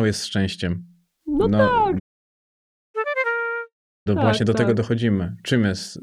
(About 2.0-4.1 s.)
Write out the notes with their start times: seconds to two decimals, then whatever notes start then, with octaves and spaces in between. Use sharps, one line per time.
2.95 A4
3.05 D5
3.15 C5
3.25 A#4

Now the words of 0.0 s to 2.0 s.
jest szczęściem. No, tak,